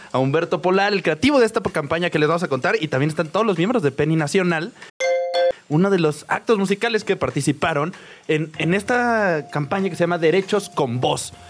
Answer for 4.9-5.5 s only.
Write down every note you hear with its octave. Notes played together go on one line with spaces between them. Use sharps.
C5 F5 C7
C5 F5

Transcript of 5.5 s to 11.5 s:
uno de los actos musicales que participaron en, en esta campaña que se llama Derechos con Voz